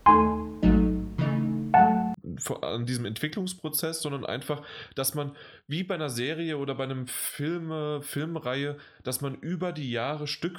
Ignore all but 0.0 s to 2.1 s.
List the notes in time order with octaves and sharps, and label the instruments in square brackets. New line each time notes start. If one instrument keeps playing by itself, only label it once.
[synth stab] D#2 D#3 A3 D#4 A4 [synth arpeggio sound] G#5 C6
[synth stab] A1 G#2 F#3 A3 D#4
C#3 E3 A3 D#4
[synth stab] G#2 F#3 A3 [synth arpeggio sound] F#5 A5